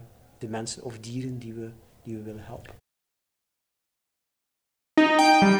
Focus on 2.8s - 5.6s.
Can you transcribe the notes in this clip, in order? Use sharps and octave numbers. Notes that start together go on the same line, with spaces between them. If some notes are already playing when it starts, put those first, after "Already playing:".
D#4
G5
G3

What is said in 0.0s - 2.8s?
de mensen of dieren die we die we willen helpen.